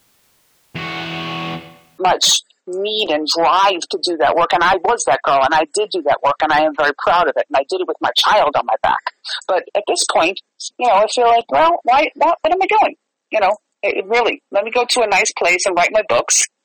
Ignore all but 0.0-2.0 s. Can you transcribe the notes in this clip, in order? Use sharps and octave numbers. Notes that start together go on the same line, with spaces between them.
E2 F#4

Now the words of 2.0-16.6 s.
much need and drive to do that work. And I was that girl and I did do that work and I am very proud of it. And I did it with my child on my back. But at this point, you know, I feel like, well, why, what, what am I doing? You know, it, really, let me go to a nice place and write my books